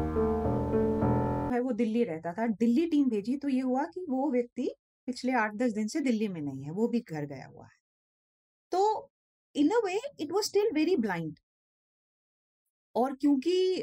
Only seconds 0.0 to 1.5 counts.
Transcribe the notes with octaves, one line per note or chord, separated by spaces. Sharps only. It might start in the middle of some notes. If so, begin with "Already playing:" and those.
Already playing: D#2
A3
E1
A3
E1